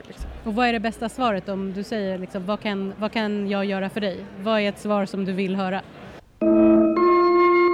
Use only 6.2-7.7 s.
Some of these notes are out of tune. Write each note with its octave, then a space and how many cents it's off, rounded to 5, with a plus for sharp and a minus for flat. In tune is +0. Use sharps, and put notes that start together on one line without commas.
A3 +0 E4 +0 D#5 +25
F4 +0 C6 +40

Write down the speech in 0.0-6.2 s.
Liksom. Och vad är det bästa svaret om du säger liksom, vad, kan, vad kan jag göra för dig? Vad är ett svar som du vill höra?